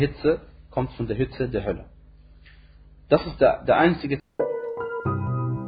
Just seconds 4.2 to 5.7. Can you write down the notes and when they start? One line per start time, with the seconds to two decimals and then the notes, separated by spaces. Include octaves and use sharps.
4.39 A#4 B4 D5
4.77 B5 F6
5.05 C2 G2 B5 D#6
5.27 B2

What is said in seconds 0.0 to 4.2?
Hitze kommt von der Hitze der Hölle. Das ist der, der einzige